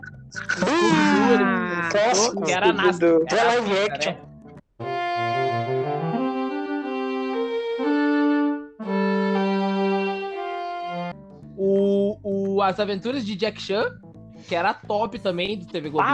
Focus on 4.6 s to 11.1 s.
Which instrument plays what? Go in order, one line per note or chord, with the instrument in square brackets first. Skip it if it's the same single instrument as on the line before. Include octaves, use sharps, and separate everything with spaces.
[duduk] A#2
[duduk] C3 [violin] F4
[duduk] A#2
C3
A#2
C3
[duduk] D3 [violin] G4
[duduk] E3
A#3
C4
C4
D4
D4
[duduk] C4 [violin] G4
[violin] A#4
[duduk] C4
[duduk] D4 [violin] A4
[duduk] A3
[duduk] G3 [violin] A4
[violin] G4
F4
[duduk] F3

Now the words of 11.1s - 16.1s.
O, o As Aventuras de Jack Chan, que era top também do TV Globinho.